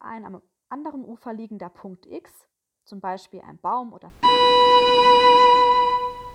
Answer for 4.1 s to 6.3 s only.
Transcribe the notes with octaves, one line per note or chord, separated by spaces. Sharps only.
B4 B5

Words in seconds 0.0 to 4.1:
ein am anderen Ufer liegender Punkt x, zum Beispiel ein Baum oder